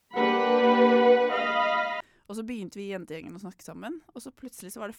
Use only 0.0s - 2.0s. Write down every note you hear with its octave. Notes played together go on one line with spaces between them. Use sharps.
A#3 D4 G4 B4 F#5 B5
D#5 F5 B5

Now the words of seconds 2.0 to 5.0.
Og så begynte vi i jentegjengen å snakke sammen, og så plutselig så var det